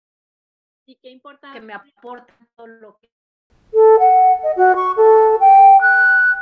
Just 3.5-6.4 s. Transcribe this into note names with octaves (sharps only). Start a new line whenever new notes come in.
A4
F#5
D#5
F#4
C#6
A4
G5
F#6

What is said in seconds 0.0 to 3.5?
Y qué importante... Que me aportan todo lo que...